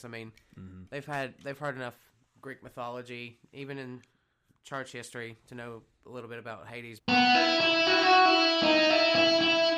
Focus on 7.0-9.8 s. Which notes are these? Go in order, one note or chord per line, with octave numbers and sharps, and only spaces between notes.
B3
E4
E4
F#4
E4
F#4
E4
D#4
E4
E4
E4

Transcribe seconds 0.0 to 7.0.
I mean, mm-hmm. they've had they've heard enough Greek mythology, even in church history, to know a little bit about Hades.